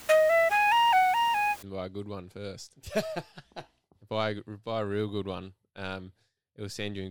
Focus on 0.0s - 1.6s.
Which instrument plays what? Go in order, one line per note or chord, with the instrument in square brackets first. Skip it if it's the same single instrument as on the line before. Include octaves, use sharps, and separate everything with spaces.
[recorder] D#5
E5
G#5
A#5
F#5
A#5
G#5